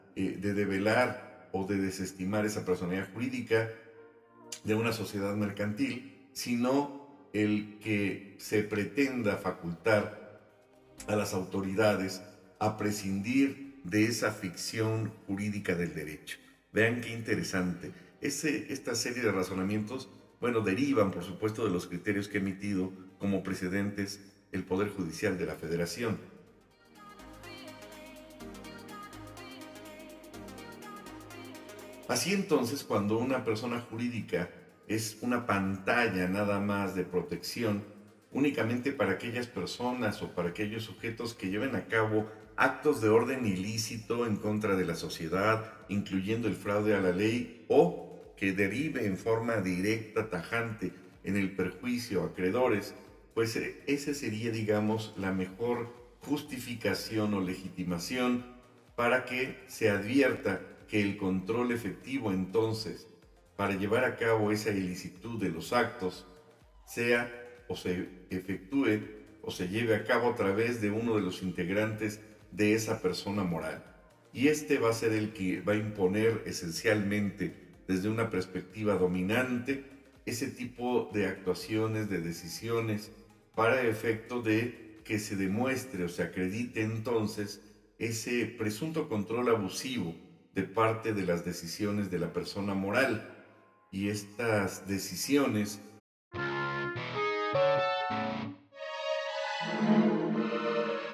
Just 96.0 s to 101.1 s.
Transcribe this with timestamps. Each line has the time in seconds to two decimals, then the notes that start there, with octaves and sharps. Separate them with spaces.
96.34 C#2 G#2 F4
96.96 B2 E3
97.15 D#4 G#4
97.55 D3 C#5 F#5 A5 E6
97.79 A4
98.11 A2 C#3
98.71 C#5 D#5 A#5
99.21 G#5 A5 B5 F#6 B6
99.59 E3 G#3 A3 D#4 F4
100.28 A#4 D5 C6 D#6 E6 F#6
100.74 C#5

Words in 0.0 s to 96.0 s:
eh, de develar o de desestimar esa personalidad jurídica de una sociedad mercantil, sino el que se pretenda facultar a las autoridades a prescindir de esa ficción jurídica del derecho. Vean qué interesante. Esta serie de razonamientos bueno, derivan por supuesto de los criterios que ha emitido como precedentes el Poder Judicial de la Federación. Así entonces, cuando una persona jurídica es una pantalla nada más de protección únicamente para aquellas personas o para aquellos sujetos que lleven a cabo actos de orden ilícito en contra de la sociedad, incluyendo el fraude a la ley, o que derive en forma directa, tajante, en el perjuicio a acreedores, pues eh, esa sería, digamos, la mejor justificación o legitimación para que se advierta que el control efectivo entonces para llevar a cabo esa ilicitud de los actos sea o se efectúe o se lleve a cabo a través de uno de los integrantes de esa persona moral. Y este va a ser el que va a imponer esencialmente desde una perspectiva dominante ese tipo de actuaciones, de decisiones, para efecto de que se demuestre o se acredite entonces ese presunto control abusivo de parte de las decisiones de la persona moral. Y estas decisiones